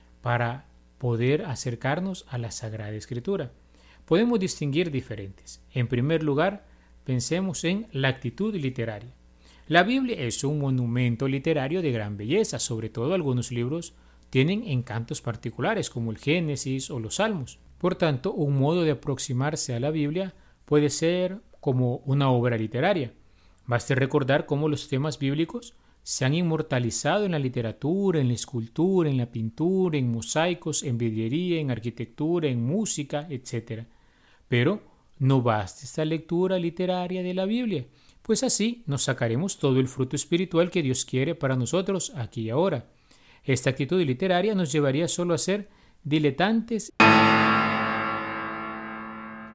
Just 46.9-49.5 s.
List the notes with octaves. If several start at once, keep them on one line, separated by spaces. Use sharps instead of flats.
G#1 A2 A4 D#7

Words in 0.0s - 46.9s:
para poder acercarnos a la Sagrada Escritura? Podemos distinguir diferentes. En primer lugar, Pensemos en la actitud literaria. La Biblia es un monumento literario de gran belleza, sobre todo algunos libros tienen encantos particulares como el Génesis o los Salmos. Por tanto, un modo de aproximarse a la Biblia puede ser como una obra literaria. Baste recordar cómo los temas bíblicos se han inmortalizado en la literatura, en la escultura, en la pintura, en mosaicos, en vidriería, en arquitectura, en música, etc. Pero no basta esta lectura literaria de la Biblia, pues así nos sacaremos todo el fruto espiritual que Dios quiere para nosotros aquí y ahora. Esta actitud literaria nos llevaría solo a ser diletantes